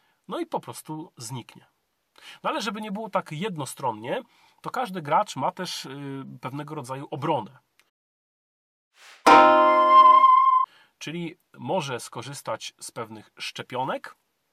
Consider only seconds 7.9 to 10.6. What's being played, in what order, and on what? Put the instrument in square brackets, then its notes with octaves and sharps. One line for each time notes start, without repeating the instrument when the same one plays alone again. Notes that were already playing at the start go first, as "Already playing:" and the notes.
[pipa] C4 D#4 F4 [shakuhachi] C6